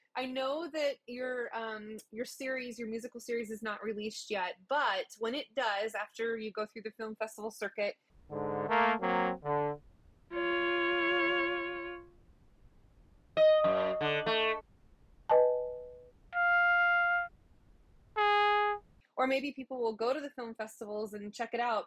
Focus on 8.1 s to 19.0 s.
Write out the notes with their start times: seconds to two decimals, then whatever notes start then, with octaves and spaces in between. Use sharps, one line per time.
8.30 G#2 D3
8.69 A3 A#3
9.00 F#3 A#3 C4
9.43 D3
10.33 F4 C#5
13.37 D#5
13.64 F#2
14.01 D3
14.26 A3
15.29 B4 D#5 G#5 A5
16.35 F5
18.17 G#4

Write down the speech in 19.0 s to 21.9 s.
or maybe people will go to the film festivals and check it out.